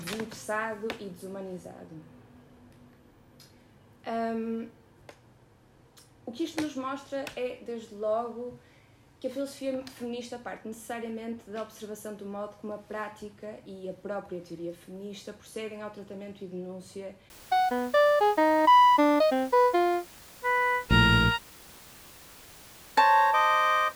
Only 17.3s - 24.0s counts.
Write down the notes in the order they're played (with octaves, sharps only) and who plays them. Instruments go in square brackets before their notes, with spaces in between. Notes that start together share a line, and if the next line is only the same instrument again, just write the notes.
[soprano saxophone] F#5
B3
D5
G#4
D#4
B5
D4
D#5
C4
B4
F4
[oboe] B4
[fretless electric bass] A#1 A2 [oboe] A#4 [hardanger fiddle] A#5
[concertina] C5 C#5 A#5 [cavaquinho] A5
[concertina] C5 D#5 D6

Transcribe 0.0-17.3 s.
desinteressado e desumanizado. Um, o que isto nos mostra é, desde logo, que a filosofia feminista parte necessariamente da observação do modo como a prática e a própria teoria feminista procedem ao tratamento e denúncia